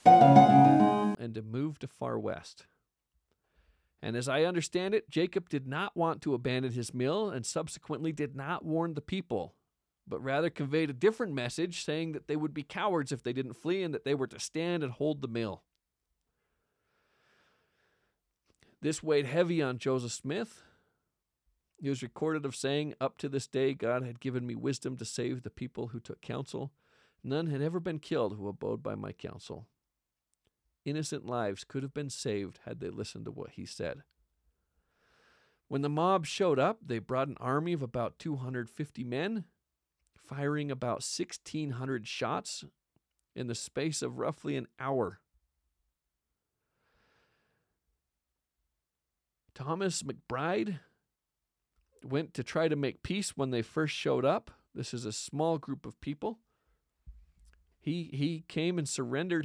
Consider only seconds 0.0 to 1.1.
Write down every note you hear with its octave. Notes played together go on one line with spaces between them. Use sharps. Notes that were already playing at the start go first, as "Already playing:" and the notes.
F3 F#5
C#3 F5
G#3 F#5
C#3
D#4
G#3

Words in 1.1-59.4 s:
and to move to Far West. And as I understand it, Jacob did not want to abandon his mill and subsequently did not warn the people but rather conveyed a different message, saying that they would be cowards if they didn't flee and that they were to stand and hold the mill. This weighed heavy on Joseph Smith. He was recorded of saying, Up to this day, God had given me wisdom to save the people who took counsel. None had ever been killed who abode by my counsel. Innocent lives could have been saved had they listened to what he said. When the mob showed up, they brought an army of about 250 men firing about 1,600 shots in the space of roughly an hour. Thomas McBride went to try to make peace when they first showed up. This is a small group of people. He, he came and surrendered